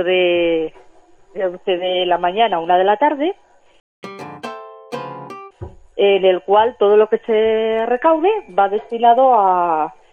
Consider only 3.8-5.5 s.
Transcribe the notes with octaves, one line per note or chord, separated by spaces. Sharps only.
G3
F2 G#2 D3
A4 C5 E5 G5
D2 C#3 F3 B4 C5
G4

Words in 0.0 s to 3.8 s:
de, de 11 de la mañana a 1 de la tarde,